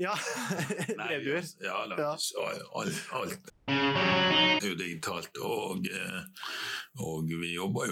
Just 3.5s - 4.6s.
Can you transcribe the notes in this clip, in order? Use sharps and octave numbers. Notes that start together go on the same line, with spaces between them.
C#3
F#3 G4
F#3
D#4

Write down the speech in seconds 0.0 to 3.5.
Ja, brevduer. Ja, Ja. Alt, alt